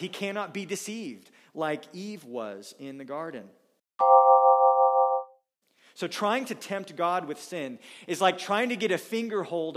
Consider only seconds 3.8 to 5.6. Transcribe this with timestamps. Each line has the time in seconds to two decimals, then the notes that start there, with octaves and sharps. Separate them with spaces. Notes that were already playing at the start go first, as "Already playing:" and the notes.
3.99 C5 F5 G5 A#5 C6 D6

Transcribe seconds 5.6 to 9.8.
So, trying to tempt God with sin is like trying to get a finger hold